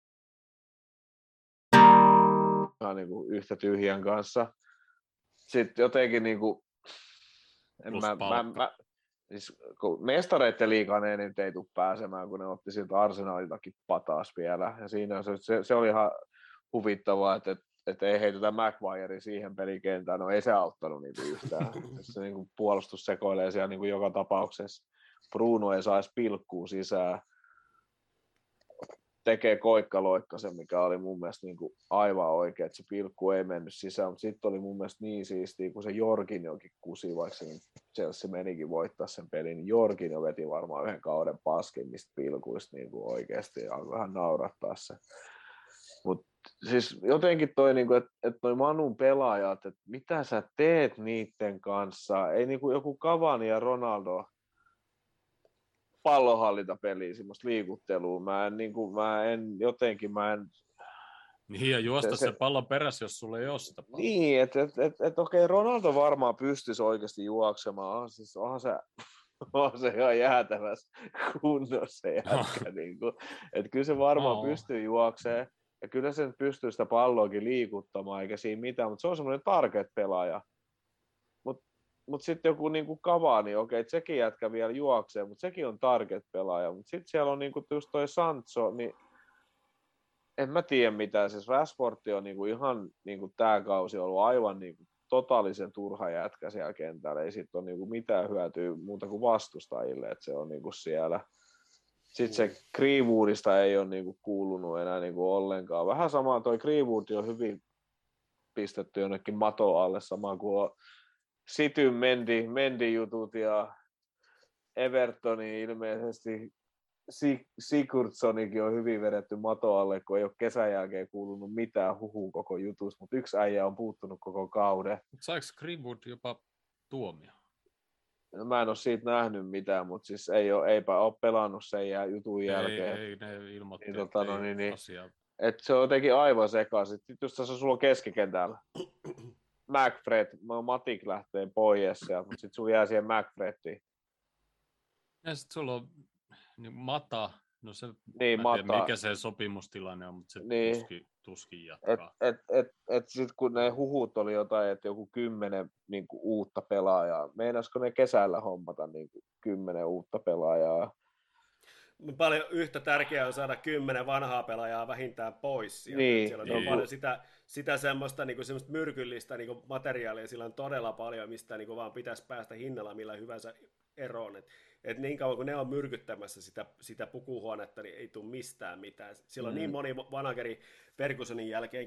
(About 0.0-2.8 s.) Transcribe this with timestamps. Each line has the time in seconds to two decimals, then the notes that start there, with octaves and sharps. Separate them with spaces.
1.73 D#3 G3 A#3